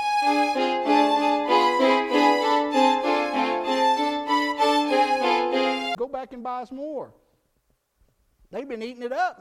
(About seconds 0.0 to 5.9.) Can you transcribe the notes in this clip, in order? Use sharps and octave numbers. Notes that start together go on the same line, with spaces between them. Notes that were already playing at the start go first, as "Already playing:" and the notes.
Already playing: G#5
D4 G#4
C4 F4 G#4
A3 D4 G#4 A5
D4 G#4
B3 F4 G#4 B5
C4 E4 G#4
B3 D4 G#4 B5
D4 A4
C4 G#4 A5
D4 F4 A4 G#5
A3 C4 F4 A4
C4 G#4 A5
D4 A4
D4 A4 B5
D4 A4 A5
C4 G#4 G#5
B3 F4 A4
C4 G#4 F5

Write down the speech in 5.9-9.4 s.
Go back and buy us more. They've been eating it up.